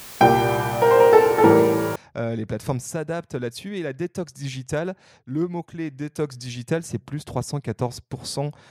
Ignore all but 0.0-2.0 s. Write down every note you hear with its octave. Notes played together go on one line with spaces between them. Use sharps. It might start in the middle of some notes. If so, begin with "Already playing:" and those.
C2 A#2 G3 G5
A#4
C5
A#4
A4
A4
A2 E3 G3 A#4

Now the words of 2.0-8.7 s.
Les plateformes s'adaptent là-dessus et la détox digital, le mot-clé détox digital, c'est plus 314%